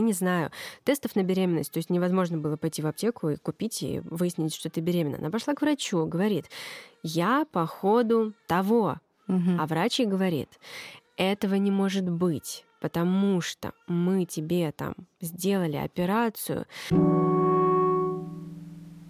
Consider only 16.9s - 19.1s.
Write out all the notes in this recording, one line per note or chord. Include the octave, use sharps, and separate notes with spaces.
E3 F#3 D4 F#4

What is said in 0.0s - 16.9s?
не знаю, тестов на беременность. То есть невозможно было пойти в аптеку и купить и выяснить, что ты беременна. Она пошла к врачу, говорит, я по ходу того. Угу. А врач ей говорит, этого не может быть потому что мы тебе там сделали операцию,